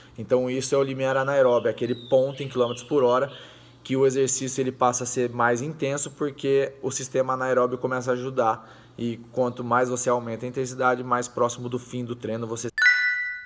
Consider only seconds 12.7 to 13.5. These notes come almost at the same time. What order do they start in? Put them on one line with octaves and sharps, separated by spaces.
A6 F#6 B6